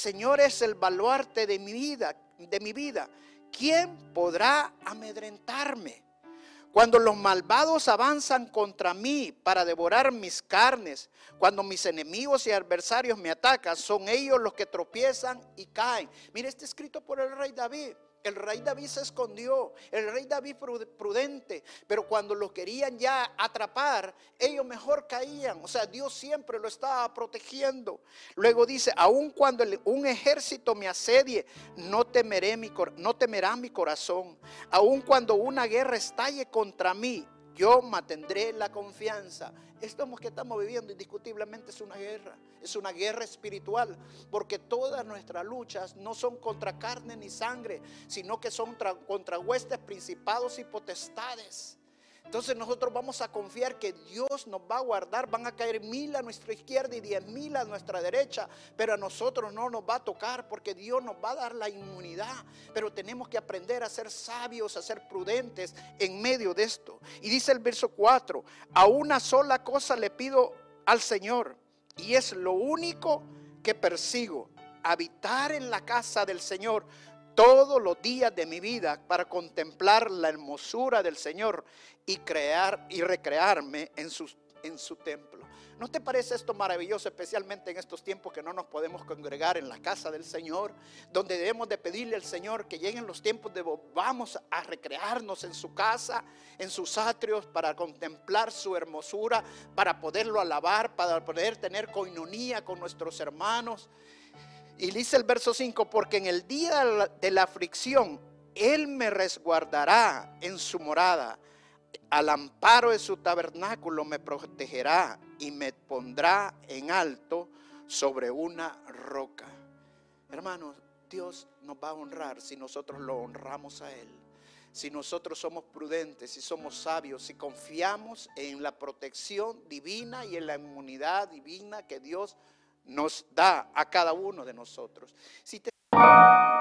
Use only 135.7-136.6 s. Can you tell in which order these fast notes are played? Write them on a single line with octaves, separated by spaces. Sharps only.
A#5 D6 F#5 D#5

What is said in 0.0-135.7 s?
Señor es el baluarte de mi vida, de mi vida. ¿Quién podrá amedrentarme? Cuando los malvados avanzan contra mí para devorar mis carnes, cuando mis enemigos y adversarios me atacan, son ellos los que tropiezan y caen. Mire, está escrito por el rey David. El rey David se escondió, el rey David prudente, pero cuando lo querían ya atrapar, ellos mejor caían. O sea, Dios siempre lo estaba protegiendo. Luego dice, aun cuando un ejército me asedie, no, temeré mi, no temerá mi corazón. Aun cuando una guerra estalle contra mí, yo mantendré la confianza. Esto que estamos viviendo indiscutiblemente es una guerra, es una guerra espiritual, porque todas nuestras luchas no son contra carne ni sangre, sino que son contra huestes, principados y potestades. Entonces nosotros vamos a confiar que Dios nos va a guardar, van a caer mil a nuestra izquierda y diez mil a nuestra derecha, pero a nosotros no nos va a tocar porque Dios nos va a dar la inmunidad. Pero tenemos que aprender a ser sabios, a ser prudentes en medio de esto. Y dice el verso 4, a una sola cosa le pido al Señor y es lo único que persigo, habitar en la casa del Señor todos los días de mi vida para contemplar la hermosura del Señor y crear y recrearme en su, en su templo. ¿No te parece esto maravilloso, especialmente en estos tiempos que no nos podemos congregar en la casa del Señor, donde debemos de pedirle al Señor que lleguen los tiempos de vamos a recrearnos en su casa, en sus atrios, para contemplar su hermosura, para poderlo alabar, para poder tener coinonía con nuestros hermanos? Y dice el verso 5, porque en el día de la aflicción, Él me resguardará en su morada al amparo de su tabernáculo me protegerá y me pondrá en alto sobre una roca. Hermanos, Dios nos va a honrar si nosotros lo honramos a Él. Si nosotros somos prudentes, si somos sabios, si confiamos en la protección divina y en la inmunidad divina que Dios nos da a cada uno de nosotros. Si te